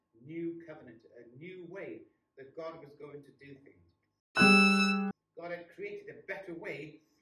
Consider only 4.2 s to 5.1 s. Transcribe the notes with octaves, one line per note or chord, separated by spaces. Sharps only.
G3 G#4 E6 F#6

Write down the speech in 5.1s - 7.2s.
God had created a better way